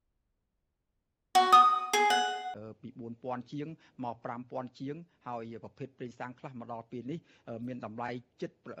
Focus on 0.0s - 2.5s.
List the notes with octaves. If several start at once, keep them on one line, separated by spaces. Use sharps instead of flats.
F#4
D#6
G#4
F#5